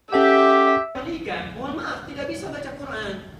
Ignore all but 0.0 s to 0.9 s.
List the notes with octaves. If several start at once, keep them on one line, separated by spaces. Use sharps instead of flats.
C#4 G4 A4 E5 F#5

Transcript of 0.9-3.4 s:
menikah, mohon maaf, tidak bisa baca Quran,